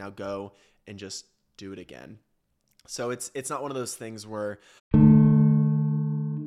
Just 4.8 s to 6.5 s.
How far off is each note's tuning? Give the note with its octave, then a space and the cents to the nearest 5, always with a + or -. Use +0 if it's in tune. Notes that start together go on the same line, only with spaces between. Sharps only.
D3 +45 A3 -15